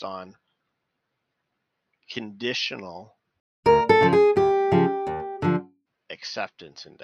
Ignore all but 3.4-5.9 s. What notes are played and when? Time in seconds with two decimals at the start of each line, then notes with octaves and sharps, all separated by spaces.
3.66 D2 A#4
3.89 A4
4.01 C#3 F3
4.13 G#4
4.36 D2 G4
4.72 C#3 F3
5.07 D#2
5.42 D3 F3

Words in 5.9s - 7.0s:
acceptance into